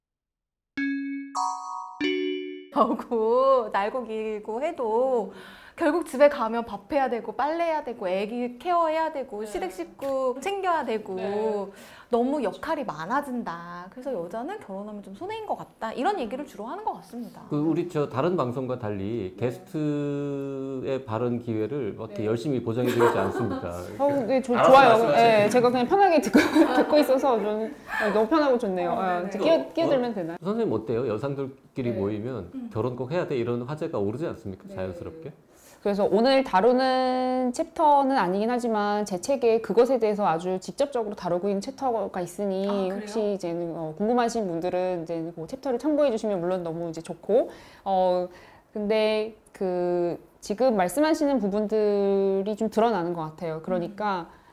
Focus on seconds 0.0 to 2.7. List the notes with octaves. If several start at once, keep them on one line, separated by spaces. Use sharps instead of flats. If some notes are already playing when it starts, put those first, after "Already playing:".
C#4
F#5 A#5 B5 C#6 D#6
D4 F#4